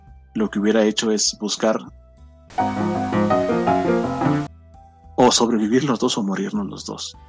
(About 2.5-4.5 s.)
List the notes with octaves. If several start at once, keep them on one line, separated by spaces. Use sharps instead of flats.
G#1 F#5 A#5
G#2 F3
G#1
G#2 F3
F#2 D#5 F#5
F3 A#3
F#2 F5 G#5
F3 A#3
F1
F2 D3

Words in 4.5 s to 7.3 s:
o sobrevivir los dos o morirnos los dos.